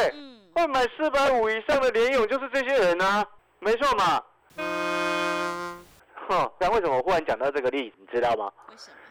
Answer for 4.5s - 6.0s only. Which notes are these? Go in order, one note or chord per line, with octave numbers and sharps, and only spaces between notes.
F3 D#4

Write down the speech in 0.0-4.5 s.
嗯，会买四百五以上的联勇就是这些人啊，没错嘛。